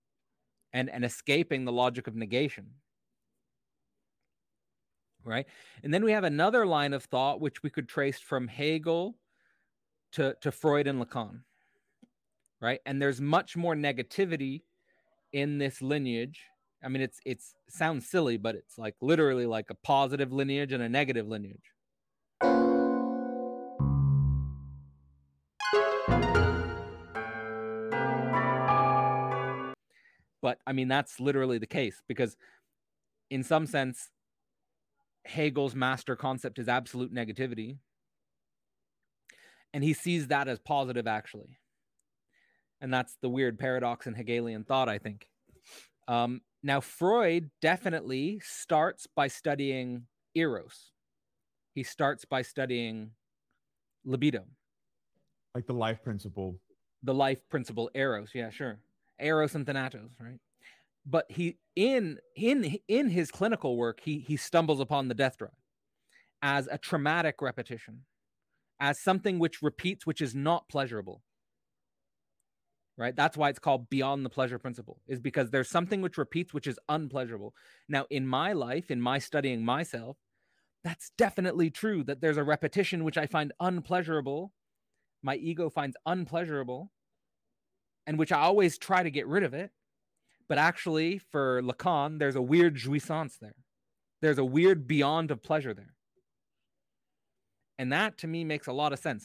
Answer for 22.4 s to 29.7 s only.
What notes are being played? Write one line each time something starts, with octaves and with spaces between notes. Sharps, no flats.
A#3 C#4 F4 B4 C5 F#5
C#2
G#5 C6 F#6
G#4 C#5 E5
C5
A#1 A#2 D#3 B3 F5
A#5
F2 G#4 A#4 F6 F#6
A2 G5
C3 A#3 G4 B4
E4 C#5 D5 B5
G#5 D6
B4 C#5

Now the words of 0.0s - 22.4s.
and and escaping the logic of negation right? And then we have another line of thought which we could trace from Hegel to, to Freud and Lacan, right? And there's much more negativity in this lineage I mean, it's it's sounds silly, but it's like literally like a positive lineage and a negative lineage.